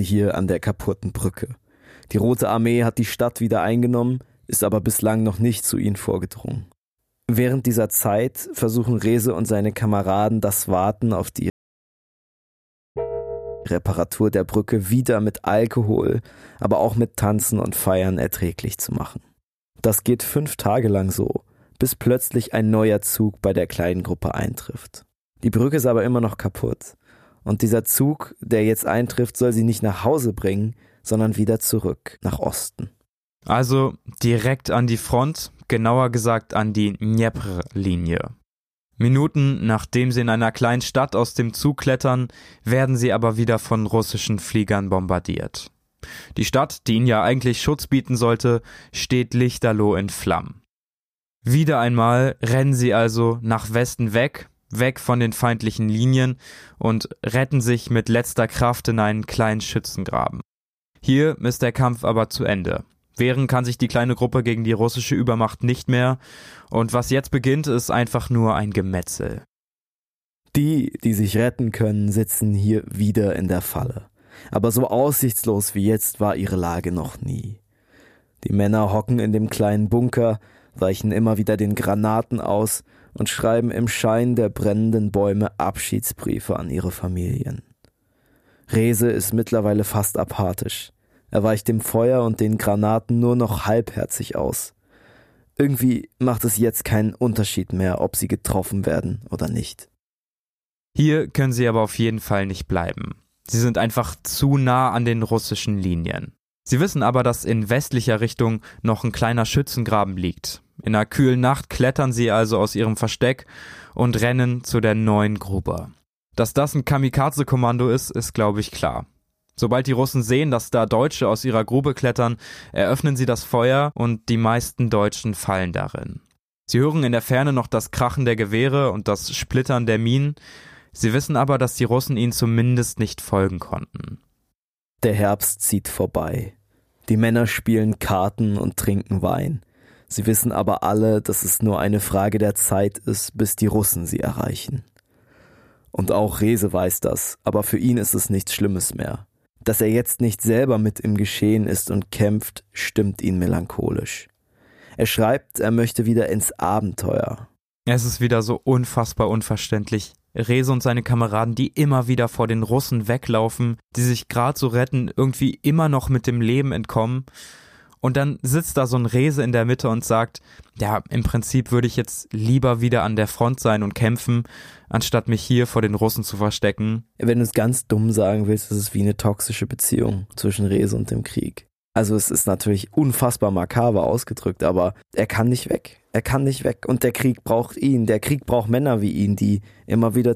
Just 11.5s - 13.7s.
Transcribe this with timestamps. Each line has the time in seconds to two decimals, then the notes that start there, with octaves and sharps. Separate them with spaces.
12.96 C2 G#4 A#4 E5